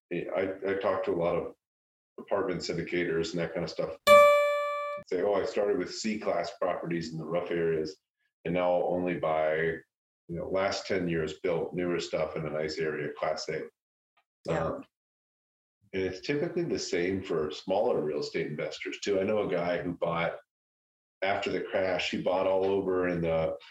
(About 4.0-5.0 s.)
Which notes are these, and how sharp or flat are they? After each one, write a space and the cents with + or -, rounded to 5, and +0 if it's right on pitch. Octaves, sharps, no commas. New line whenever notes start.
D5 -15